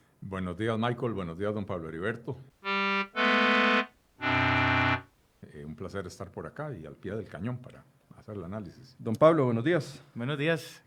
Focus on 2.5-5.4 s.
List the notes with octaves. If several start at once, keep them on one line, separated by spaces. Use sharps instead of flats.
G3 G4
G#3 A3 B3 A4 B4
F#2 B2 C4 D4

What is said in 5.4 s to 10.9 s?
Eh, un placer estar por acá y al pie del cañón para hacer el análisis. Don Pablo, buenos días. Buenos días.